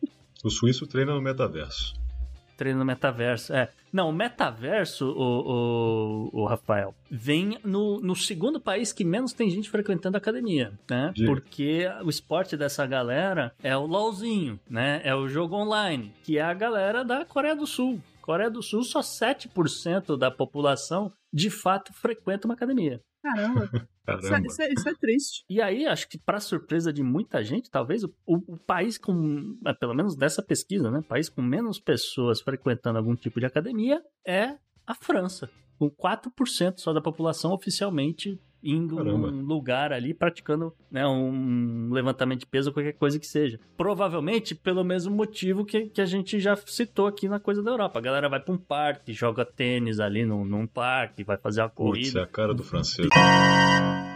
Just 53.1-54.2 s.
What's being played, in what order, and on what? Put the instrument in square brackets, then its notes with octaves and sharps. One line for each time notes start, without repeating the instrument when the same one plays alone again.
[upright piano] F#1 D#7 [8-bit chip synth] A#5 B5 G6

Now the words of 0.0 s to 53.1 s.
O suíço treina no metaverso. Treino no metaverso. É. Não, o metaverso, o, o, o Rafael, vem no, no segundo país que menos tem gente frequentando a academia, né? Porque o esporte dessa galera é o LOLzinho, né? É o jogo online, que é a galera da Coreia do Sul. Coreia do Sul, só 7% da população de fato frequenta uma academia. Caramba, isso é, Caramba. isso é- isso é triste. E aí, acho que para surpresa de muita gente, talvez o, o- o país com, é, pelo menos dessa pesquisa, né? País com menos pessoas frequentando algum tipo de academia é a França, com 4% só da população oficialmente indo Caramba. num lugar ali praticando né, um levantamento de peso ou qualquer coisa que seja. Provavelmente pelo mesmo motivo que, que a gente já citou aqui na coisa da Europa. A galera vai para um parque, joga tênis ali num, num parque, vai fazer uma Putz, é corrida. a cara do francês.